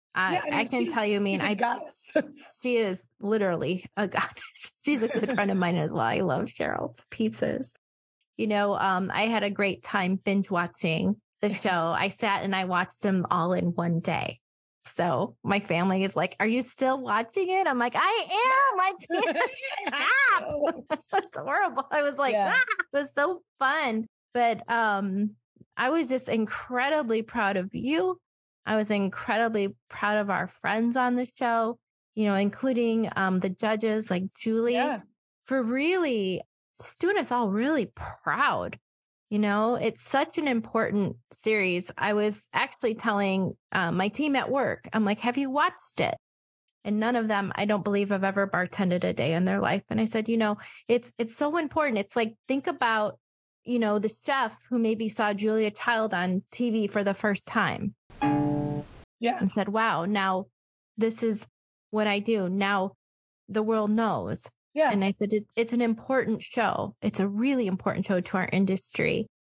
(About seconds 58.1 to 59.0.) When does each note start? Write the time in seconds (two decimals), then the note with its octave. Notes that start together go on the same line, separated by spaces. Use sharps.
58.22 C2 D3 D4 G#5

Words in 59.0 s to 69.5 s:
Yeah. and said, wow, now this is what I do. Now the world knows. Yeah. And I said, it, it's an important show. It's a really important show to our industry.